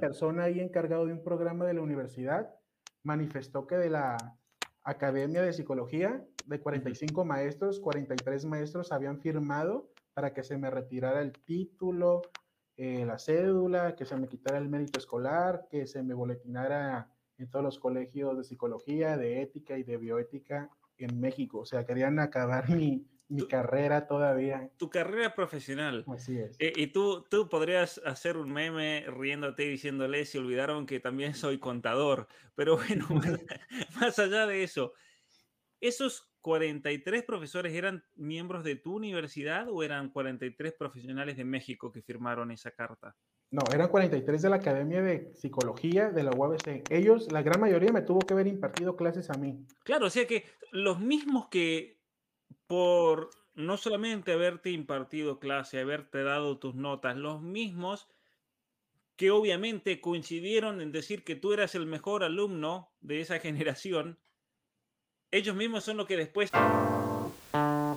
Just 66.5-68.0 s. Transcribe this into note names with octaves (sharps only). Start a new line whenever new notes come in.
G2 A#2 A3 G4 C5 F5
D3